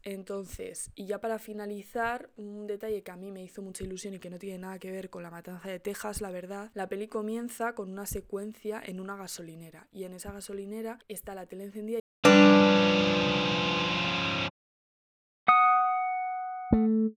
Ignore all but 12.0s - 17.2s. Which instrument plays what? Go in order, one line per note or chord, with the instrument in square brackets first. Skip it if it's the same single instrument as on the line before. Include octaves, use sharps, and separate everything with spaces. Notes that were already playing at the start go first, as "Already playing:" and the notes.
[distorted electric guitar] F3 C#4 [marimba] G3 [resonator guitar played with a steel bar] D4 [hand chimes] B4
[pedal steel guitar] F#5 D#6
[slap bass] A3